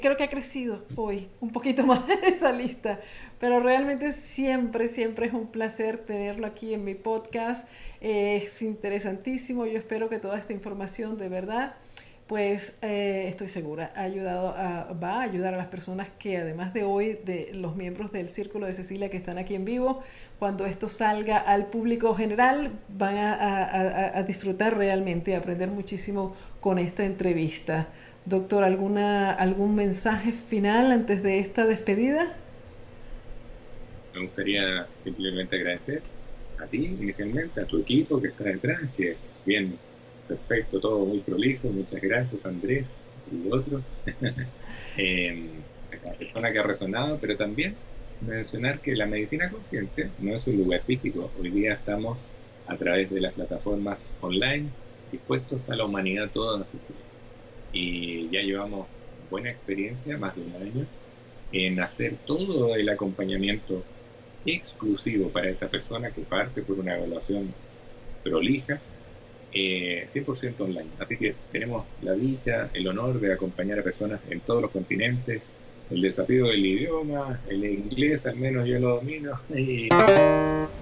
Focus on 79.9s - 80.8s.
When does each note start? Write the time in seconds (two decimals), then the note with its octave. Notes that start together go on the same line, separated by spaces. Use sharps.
79.91 F3
79.99 A3
80.07 G3
80.16 D#3